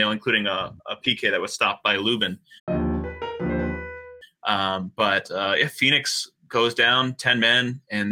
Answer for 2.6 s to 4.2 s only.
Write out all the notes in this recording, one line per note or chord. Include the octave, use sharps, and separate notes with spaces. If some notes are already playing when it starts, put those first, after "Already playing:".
D#2 D3 F3 D#5
B4
A#4
D#2 D3 F3 B4
C5
B4